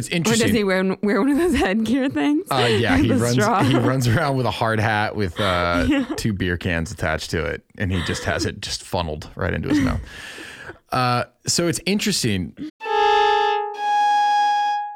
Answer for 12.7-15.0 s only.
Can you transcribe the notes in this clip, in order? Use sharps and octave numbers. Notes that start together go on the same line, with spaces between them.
G#4 A4
G#5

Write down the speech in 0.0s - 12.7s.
It's interesting. Or does he wear wear one of those headgear things? uh, yeah, he runs. straw. He runs around with a hard hat with uh, two beer cans attached to it, and he just has it just funneled right into his mouth. Uh, so it's interesting,